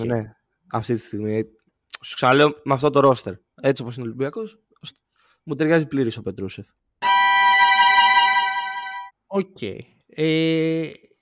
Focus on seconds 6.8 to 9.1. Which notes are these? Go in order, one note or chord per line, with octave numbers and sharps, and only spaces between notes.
G5 B5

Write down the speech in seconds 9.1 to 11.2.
Οκ. Ε,